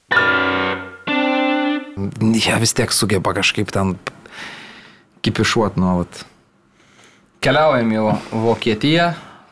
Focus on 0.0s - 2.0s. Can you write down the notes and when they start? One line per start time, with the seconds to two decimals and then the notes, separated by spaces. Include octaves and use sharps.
0.12 F#2 B4 D5 F6 A6
1.09 C4 D4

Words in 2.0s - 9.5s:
Jie vis tiek sugeba kažkaip ten kipišuot nuolat. Keliaujam į Vokietiją.